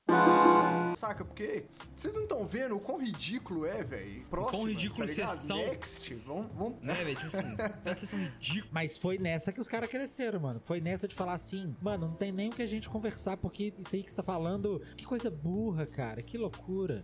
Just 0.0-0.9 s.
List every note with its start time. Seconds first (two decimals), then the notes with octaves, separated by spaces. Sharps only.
0.08 F3 G#3 C#4 F4 B4 F#5
0.27 F3
0.45 F3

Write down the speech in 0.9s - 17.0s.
saca? Porque vocês não estão vendo o quão ridículo é, velho. Próximo, ridículo tá ligado? vocês são. Next, vamos... Né, velho? Tipo assim, tanto vocês são ridículos. Mas foi nessa que os caras cresceram, mano. Foi nessa de falar assim, mano, não tem nem o que a gente conversar, porque isso aí que você tá falando, que coisa burra, cara, que loucura.